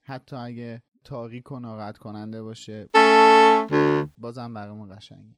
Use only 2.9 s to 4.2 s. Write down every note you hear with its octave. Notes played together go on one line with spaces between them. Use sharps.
A3 C#4 A4
D2